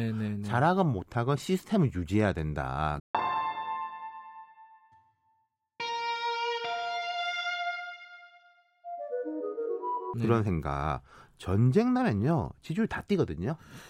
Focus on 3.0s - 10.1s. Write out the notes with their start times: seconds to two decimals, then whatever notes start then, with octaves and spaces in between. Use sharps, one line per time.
3.15 A5 C6
5.80 A#4
6.65 F5
8.84 F5
8.99 D5
9.11 B4
9.25 D#4
9.41 G#4
9.56 A#4
9.68 F#4
9.81 B5
9.98 F#4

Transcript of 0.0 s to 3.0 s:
네네네. 잘하건 못하건 시스템을 유지해야 된다.